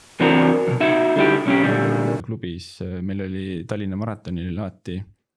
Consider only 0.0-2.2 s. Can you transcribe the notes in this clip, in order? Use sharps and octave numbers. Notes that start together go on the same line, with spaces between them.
E2 E3 C4 D4 F#4 A#4
D#2 B2
D#4 F#4 E5
D3 G3 E4 G4
B1 C#4 G4
A#2 D3 G3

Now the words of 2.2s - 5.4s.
klubis, meil oli Tallinna maratonil alati.